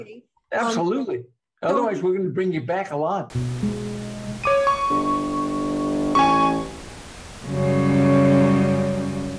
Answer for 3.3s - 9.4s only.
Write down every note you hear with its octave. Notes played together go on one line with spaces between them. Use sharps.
B2
G#3
C#5 D6 D#7
C#6
G1
A1 G#5 C#6
F#2 C#3 G3